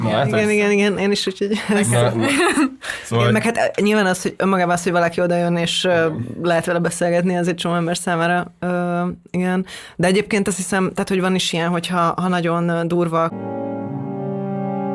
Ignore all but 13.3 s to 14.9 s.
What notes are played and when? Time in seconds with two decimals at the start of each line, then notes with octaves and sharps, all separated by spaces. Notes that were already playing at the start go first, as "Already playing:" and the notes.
Already playing: A2 G3 A#3 C#4
13.95 C#3 G3 C#4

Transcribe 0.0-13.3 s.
Na, hát igen, igen, igen, én is úgyhogy... Na, na. Szóval, Igen, meg hát nyilván az, hogy önmagában az, hogy valaki oda jön, és ö, lehet vele beszélgetni, az egy csomó ember számára, ö, igen. De egyébként azt hiszem, tehát, hogy van is ilyen, hogy ha, ha nagyon durva a